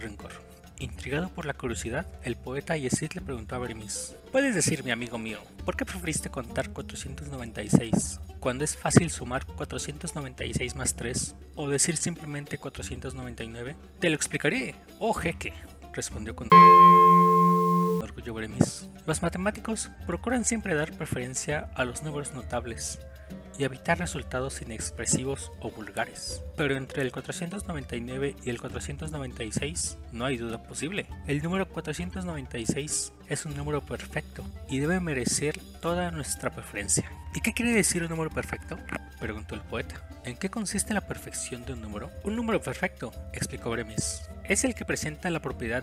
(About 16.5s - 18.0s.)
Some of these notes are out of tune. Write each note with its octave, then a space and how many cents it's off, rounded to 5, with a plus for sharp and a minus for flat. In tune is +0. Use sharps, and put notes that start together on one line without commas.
F3 +5 A4 +5 C6 +25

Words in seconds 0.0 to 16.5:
rencor. Intrigado por la curiosidad, el poeta Yesid le preguntó a Beremis: ¿Puedes decirme, amigo mío, por qué preferiste contar 496 cuando es fácil sumar 496 más 3 o decir simplemente 499? Te lo explicaré, oh jeque, respondió con